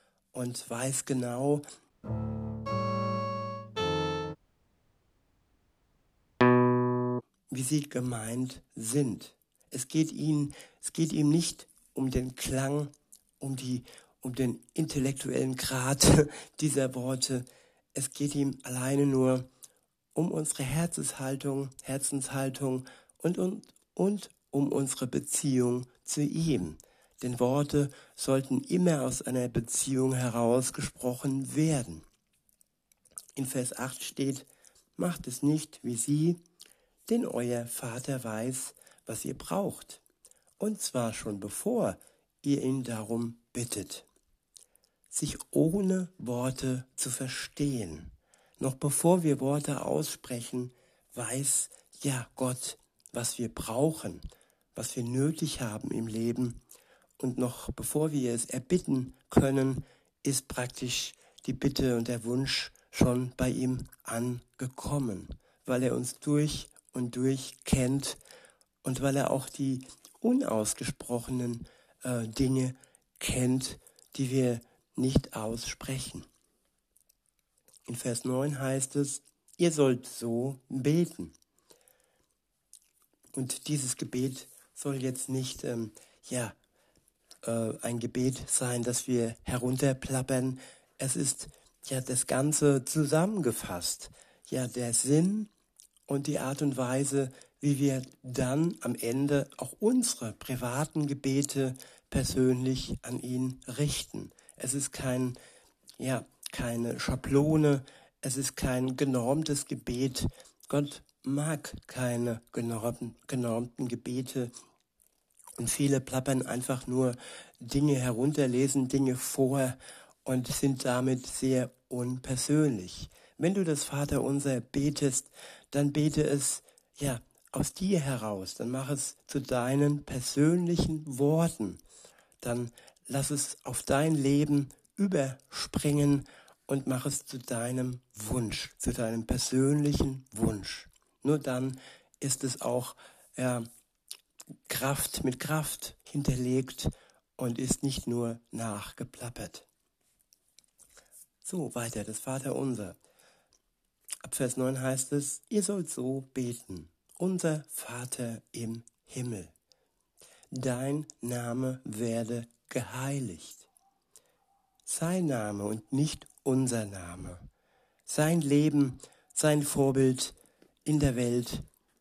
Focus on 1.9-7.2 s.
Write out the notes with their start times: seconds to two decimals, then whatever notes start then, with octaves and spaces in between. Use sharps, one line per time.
2.04 D2 A2
2.66 A2 G3 C#5
3.76 F2 D#3 A4
6.41 B2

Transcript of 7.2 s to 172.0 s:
wie sie gemeint sind. Es geht ihm, es geht ihm nicht um den Klang, um die, um den intellektuellen Grad dieser Worte. Es geht ihm alleine nur um unsere Herzenshaltung, Herzenshaltung und, und, und um unsere Beziehung zu ihm denn Worte sollten immer aus einer Beziehung heraus gesprochen werden. In Vers 8 steht, macht es nicht wie sie, denn euer Vater weiß, was ihr braucht, und zwar schon bevor ihr ihn darum bittet. Sich ohne Worte zu verstehen, noch bevor wir Worte aussprechen, weiß ja Gott, was wir brauchen, was wir nötig haben im Leben und noch bevor wir es erbitten können, ist praktisch die Bitte und der Wunsch schon bei ihm angekommen, weil er uns durch und durch kennt und weil er auch die unausgesprochenen äh, Dinge kennt, die wir nicht aussprechen. In Vers 9 heißt es, ihr sollt so beten. Und dieses Gebet soll jetzt nicht, ähm, ja, äh, ein Gebet sein, das wir herunterplappern. Es ist ja das Ganze zusammengefasst. Ja, der Sinn und die Art und Weise, wie wir dann am Ende auch unsere privaten Gebete persönlich an ihn richten. Es ist kein, ja, keine Schablone, es ist kein genormtes Gebet. Gott mag keine genormten, genormten Gebete Und viele plappern einfach nur Dinge herunter, lesen Dinge vor und sind damit sehr unpersönlich. Wenn du das Vaterunser betest, dann bete es, ja, aus dir heraus, dann mach es zu deinen persönlichen Worten. Dann lass es auf dein Leben überspringen und mach es zu deinem Wunsch, zu deinem persönlichen Wunsch. Nur dann ist es auch ja, Kraft mit Kraft hinterlegt und ist nicht nur nachgeplappert. So, weiter, das Vaterunser. Ab Vers 9 heißt es, ihr sollt so beten unser Vater im Himmel, dein Name werde geheiligt. Sein Name und nicht unser Name. Sein Leben, sein Vorbild in der Welt